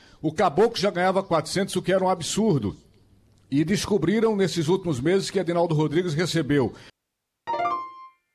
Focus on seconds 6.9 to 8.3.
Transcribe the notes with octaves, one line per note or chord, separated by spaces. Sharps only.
A#5
D5
F5
D6
C6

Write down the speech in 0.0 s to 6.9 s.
O Caboclo já ganhava 400, o que era um absurdo. E descobriram nesses últimos meses que Edinaldo Rodrigues recebeu,